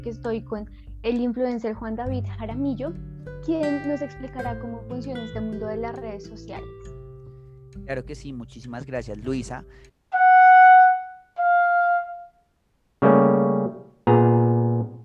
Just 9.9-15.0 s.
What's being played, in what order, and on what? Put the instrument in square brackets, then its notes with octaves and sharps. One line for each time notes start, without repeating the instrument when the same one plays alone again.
[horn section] F#5
F5
[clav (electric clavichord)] C#3 G3 A3 A#3 C#4
A#2 B3 G#4 A#5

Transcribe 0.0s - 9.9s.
que estoy con el influencer Juan David Jaramillo, quien nos explicará cómo funciona este mundo de las redes sociales. Claro que sí, muchísimas gracias Luisa